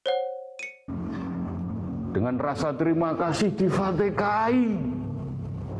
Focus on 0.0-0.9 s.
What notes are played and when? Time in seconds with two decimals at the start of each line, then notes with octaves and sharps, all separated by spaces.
0.06 C5 C#5 F#5
0.59 C#7 D#7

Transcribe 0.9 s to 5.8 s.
Dengan rasa terima kasih difatekai.